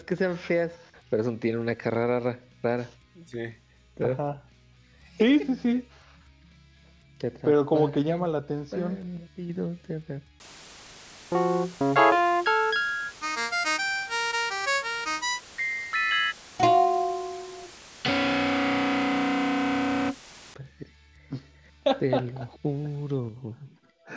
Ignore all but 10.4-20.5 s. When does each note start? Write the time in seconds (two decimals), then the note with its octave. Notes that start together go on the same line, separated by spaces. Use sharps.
11.32 F3 F#4
11.81 C#3
11.96 E4 G#4 A4 C#5 F5
12.12 F4
12.46 A4 F6 G#6
12.72 F6 G#6
13.23 D#4
13.36 A#3
13.52 F5
13.65 D#4
13.79 G5
14.10 A#4
14.33 A#4
14.50 G4
14.66 C#5
14.84 A#4
15.06 D#4
15.22 B5
15.58 A#6 C7
15.93 E6 A6 B6 D#7
16.11 E6 G#6 C7 F#7
16.60 F4 F#4
18.06 B3 C#4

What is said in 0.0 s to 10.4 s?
que sean feas, pero son, tienen una cara rara. rara. Sí. Ajá. Sí, sí, sí. Pero como que llama la atención.